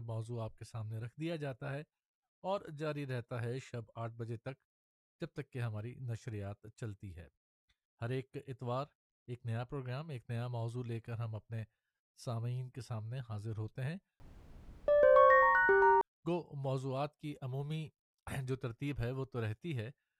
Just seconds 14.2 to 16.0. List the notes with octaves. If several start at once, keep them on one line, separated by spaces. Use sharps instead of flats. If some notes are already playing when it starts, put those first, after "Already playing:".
D5
C5
C#6
A#6
A#5
F#6
G4
A#5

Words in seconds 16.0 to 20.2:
گو، موضوعات کی عمومی جو ترتیب ہے وہ تو رہتی ہے،